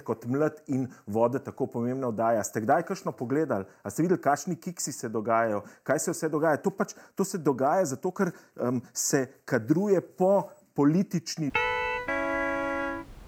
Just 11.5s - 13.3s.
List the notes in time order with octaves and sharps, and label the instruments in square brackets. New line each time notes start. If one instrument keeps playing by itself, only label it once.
[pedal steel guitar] A4 [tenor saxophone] B4
[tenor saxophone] C#4 [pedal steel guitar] E4